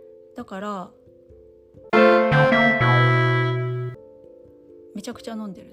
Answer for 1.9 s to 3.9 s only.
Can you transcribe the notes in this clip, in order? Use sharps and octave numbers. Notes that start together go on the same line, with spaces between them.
A3 F4 A4 C5
D3 C4
A#3 E5
B2 E4